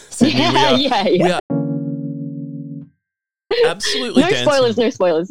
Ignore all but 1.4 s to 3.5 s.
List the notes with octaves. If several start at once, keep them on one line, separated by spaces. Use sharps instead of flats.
D3 E3 A#3 C#4